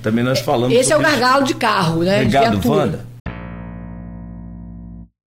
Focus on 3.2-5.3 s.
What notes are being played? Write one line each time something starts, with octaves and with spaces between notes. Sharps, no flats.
A#1 G#2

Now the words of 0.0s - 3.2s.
Também nós falamos. Esse é o gargalo de carro, né? Obrigado, Wanda.